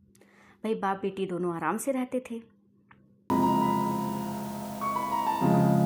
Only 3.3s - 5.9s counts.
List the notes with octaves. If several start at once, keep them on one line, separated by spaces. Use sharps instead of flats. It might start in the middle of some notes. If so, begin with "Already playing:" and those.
Already playing: F#1 F2 C3 F3 G#3 A#5 B5
A#5
B5
C#6
B5
A#5
A5
F2 C#3 F3 G#3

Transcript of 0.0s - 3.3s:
भाई बाप बेटी दोनों आराम से रहते थे।